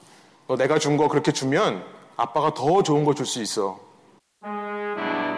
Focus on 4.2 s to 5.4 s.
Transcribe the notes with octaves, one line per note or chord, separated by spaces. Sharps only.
G#3
G2 B2 F#3 D4 E4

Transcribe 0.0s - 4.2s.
너 내가 준 거 그렇게 주면 아빠가 더 좋은 거 줄 수 있어.